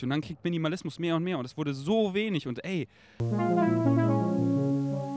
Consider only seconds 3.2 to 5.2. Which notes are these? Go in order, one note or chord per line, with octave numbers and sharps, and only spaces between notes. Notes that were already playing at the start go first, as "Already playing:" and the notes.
Already playing: A#2
G#3
F4
F3
F4
E4
A#2
A#2 C#4
E4
G#3
C#4
F3
A#2
C#3
C#3
G3